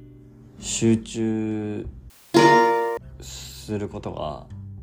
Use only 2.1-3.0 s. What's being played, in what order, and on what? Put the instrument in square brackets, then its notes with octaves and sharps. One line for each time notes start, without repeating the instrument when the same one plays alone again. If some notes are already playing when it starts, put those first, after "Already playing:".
[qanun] F4 A#4 D5